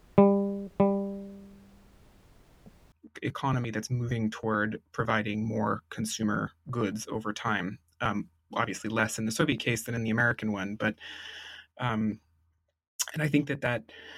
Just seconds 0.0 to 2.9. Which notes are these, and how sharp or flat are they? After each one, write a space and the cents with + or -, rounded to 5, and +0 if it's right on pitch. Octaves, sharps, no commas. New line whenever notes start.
G3 +25
G3 +15